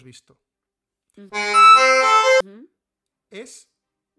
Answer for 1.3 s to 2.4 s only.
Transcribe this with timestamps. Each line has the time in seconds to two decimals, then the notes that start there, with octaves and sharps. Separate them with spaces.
1.33 G#3
1.54 E6
1.76 C4
2.02 A4
2.23 C5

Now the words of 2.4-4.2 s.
Es